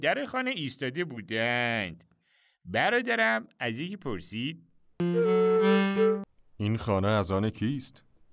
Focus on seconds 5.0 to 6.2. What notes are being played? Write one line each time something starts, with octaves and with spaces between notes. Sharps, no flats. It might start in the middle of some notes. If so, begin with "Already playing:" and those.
Already playing: F3
A#4
F#3 A4
G3
A4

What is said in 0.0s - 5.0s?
در خانه ایستاده بودند. برادرم از یکی پرسید